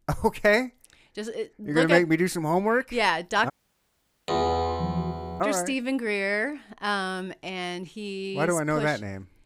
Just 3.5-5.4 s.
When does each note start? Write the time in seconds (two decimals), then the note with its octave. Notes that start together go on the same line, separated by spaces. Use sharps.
4.28 E2 F4 C6
4.80 E3 F3
4.98 F#4